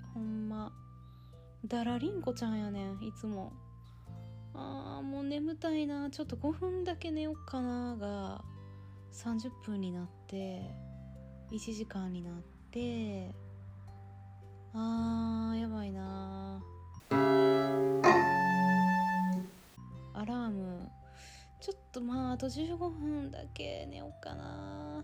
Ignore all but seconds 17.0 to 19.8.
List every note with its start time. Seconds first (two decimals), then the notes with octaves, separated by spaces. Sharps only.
17.11 C#3 G4 E5
18.04 F#3 D#4 F4 A5 A#5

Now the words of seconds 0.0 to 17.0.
ほんま。だらりんこちゃんやねんいつも。あーもう眠たいな。ちょっと5分だけ寝よっかな。が 30分になって 1時間になって。あーやばいな。